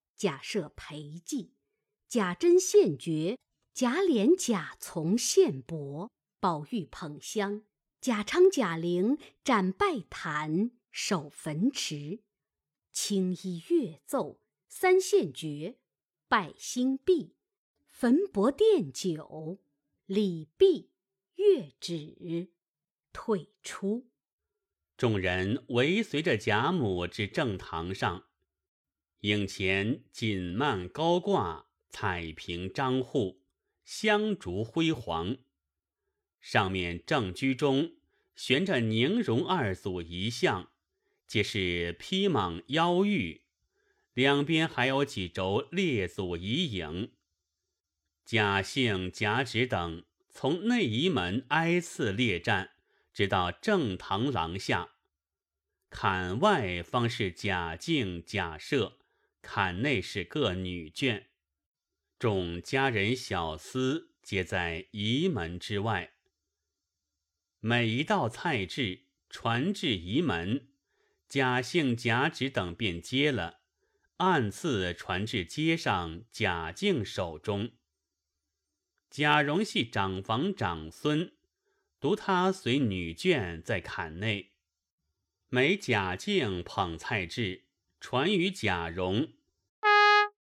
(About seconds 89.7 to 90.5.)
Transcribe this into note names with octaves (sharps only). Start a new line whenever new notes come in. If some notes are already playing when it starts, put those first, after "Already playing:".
G#4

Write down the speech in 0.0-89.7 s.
贾赦陪祭，贾珍献爵。贾琏、贾从献帛，宝玉捧香，贾昌、贾玲展拜坛，守坟池，青衣乐奏，三献爵，拜新毕，焚帛奠酒，礼毕，乐止，退出。众人围随着贾母至正堂上，影前锦幔高挂，彩屏张户。香烛辉煌，上面正居中悬着宁荣二祖遗像，皆是披蟒腰玉，两边还有几轴列祖遗影。贾姓、贾芷等从内仪门挨次列站，直到正堂廊下。坎外方是贾敬、贾赦，坎内是各女眷，众家人小厮皆在仪门之外。每一道菜至，传至仪门，贾姓、贾芷等便接了，暗次传至街上贾敬手中。贾蓉系长房长孙，独他随女眷在坎内。每贾敬捧菜至，传与贾蓉，